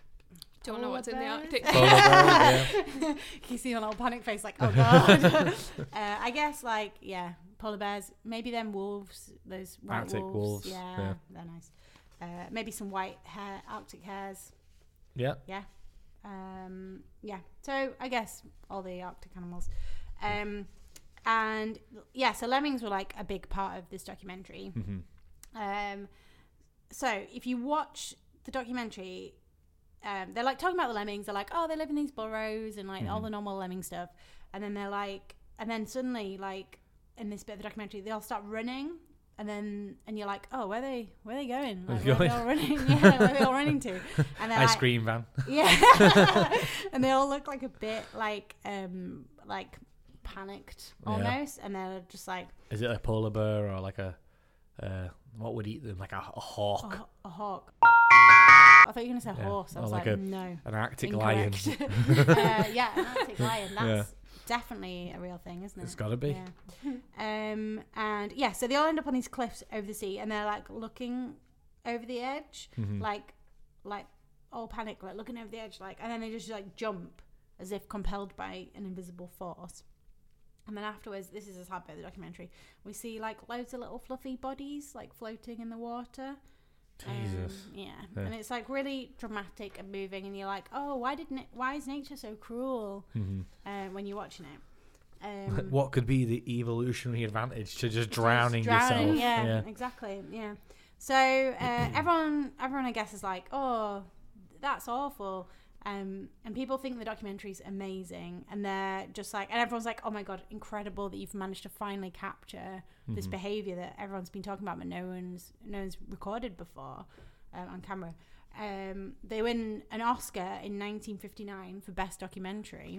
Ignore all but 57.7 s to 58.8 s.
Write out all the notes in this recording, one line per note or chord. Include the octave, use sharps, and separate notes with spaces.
A#5 F6
C#6 B6 C7 D7
F#6 G#6 D7
D#6 F#6 A#6 C#7
B6 D7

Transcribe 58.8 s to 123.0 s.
I thought you were gonna say Yeah. horse. I Or was like like, a- no. an Arctic lion. Incorrect. uh, yeah, an Arctic lion. That's definitely a real thing, isn't it? It's gotta be. Yeah. um, and yeah, so they all end up on these cliffs over the sea, and they're like looking over the edge, Mm-hmm. like, like all panic, like looking over the edge, like, and then they just like jump as if compelled by an invisible force. And then afterwards, this is a sad bit of the documentary. We see like loads of little fluffy bodies like floating in the water. Jesus. Um, yeah. Yeah. and it's like really dramatic and moving, and you're like, oh, why did na- why is nature so cruel? Uh, when you're watching it. Um, what could be the evolutionary advantage to just drowning, drowning, yourself? Yeah, exactly. Yeah. So uh, everyone, everyone, I guess, is like, "Oh, that's awful," um, and people think the documentary's amazing, and they're just like, and everyone's like, "Oh my god, incredible that you've managed to finally capture this behavior that everyone's been talking about, but no one's no one's recorded before um, on camera." um, they win an Oscar in 1959 for best documentary.